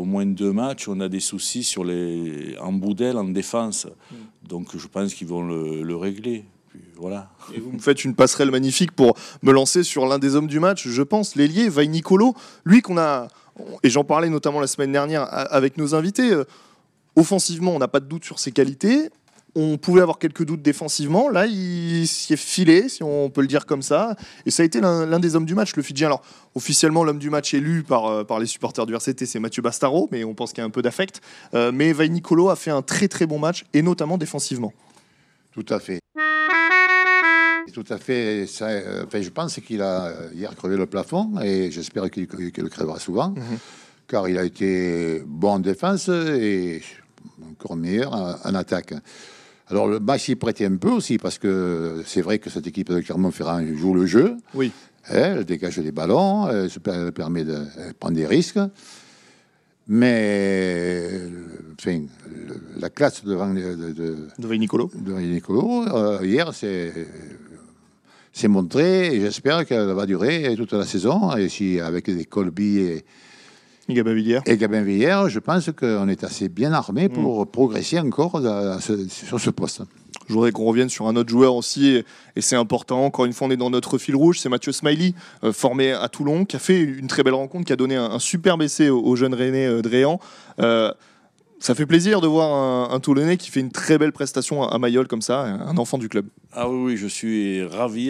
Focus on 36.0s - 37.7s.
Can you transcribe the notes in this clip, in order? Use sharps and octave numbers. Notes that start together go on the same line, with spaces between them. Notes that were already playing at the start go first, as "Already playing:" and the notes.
D#4
F#4
E4
F#4
F#4
F#4
E4